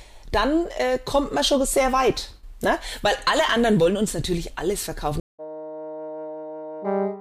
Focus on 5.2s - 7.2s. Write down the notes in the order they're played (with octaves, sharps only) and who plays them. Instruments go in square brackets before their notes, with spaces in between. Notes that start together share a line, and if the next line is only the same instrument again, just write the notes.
[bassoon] D#3
[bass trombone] G3 [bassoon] G#3